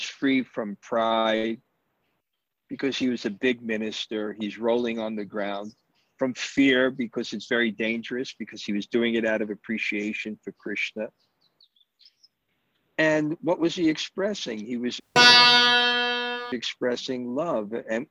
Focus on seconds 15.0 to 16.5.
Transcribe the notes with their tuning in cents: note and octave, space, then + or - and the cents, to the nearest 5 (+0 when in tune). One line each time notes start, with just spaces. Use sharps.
B3 -30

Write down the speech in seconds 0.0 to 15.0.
free from pride because he was a big minister. He's rolling on the ground from fear because it's very dangerous because he was doing it out of appreciation for Krishna. And what was he expressing? He was